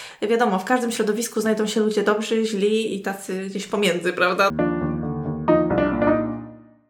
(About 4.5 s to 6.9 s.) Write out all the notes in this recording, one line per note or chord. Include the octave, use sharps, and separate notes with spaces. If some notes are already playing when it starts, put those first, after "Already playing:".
Already playing: D#2
F3 D4
D#2
D3
D#2
F3 D#4
C2
D4
A#2
D4
D#4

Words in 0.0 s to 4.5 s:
Wiadomo, w każdym środowisku znajdą się ludzie dobrzy, źli i tacy gdzieś pomiędzy, prawda?